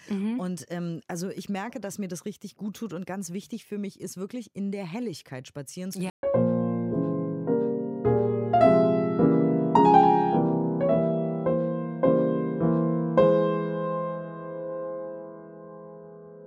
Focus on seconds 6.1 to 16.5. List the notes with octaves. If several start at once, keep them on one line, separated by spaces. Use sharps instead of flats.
C#5
A#2 F3 A#3 C5
C#3 E3 G#3
C#3 G3 A#3 A#4
A#2 G3 A#3 G#4
F5
C3 F3 G#3 E5
C#3 E3 G3 A#3
C#3 F3 G#3 A#5
G#5
G5
G#5
C3 E3 G3 A#3
C#5
E3 G3 A#3 E5
E3 A#3 C5
C#3 E3 G3 A#3 C5
E3 A#3
E3 G#3 C5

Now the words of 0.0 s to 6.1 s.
Mhm. Und ähm, also ich merke, dass mir das richtig gut tut und ganz wichtig für mich ist wirklich in der Helligkeit spazieren zu gehen.